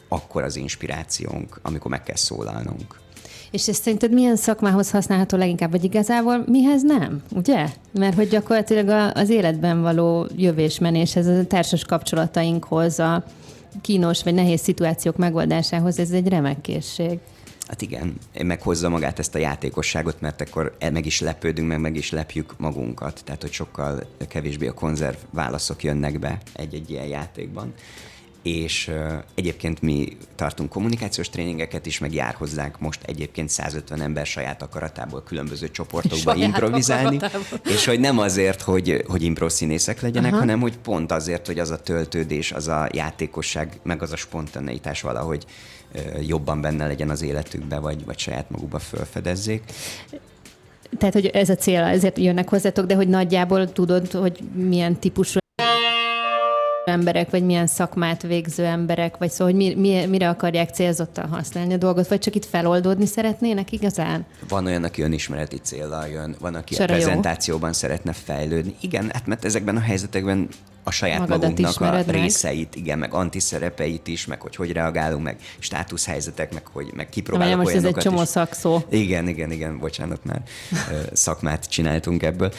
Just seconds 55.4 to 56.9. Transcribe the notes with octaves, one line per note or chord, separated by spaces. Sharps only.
A#3
D5